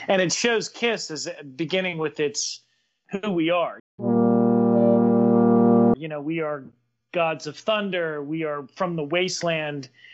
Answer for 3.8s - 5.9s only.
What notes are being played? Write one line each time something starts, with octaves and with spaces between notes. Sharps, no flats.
A#2 G3 A#3
D5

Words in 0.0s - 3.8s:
and it shows Kiss as beginning with its who we are.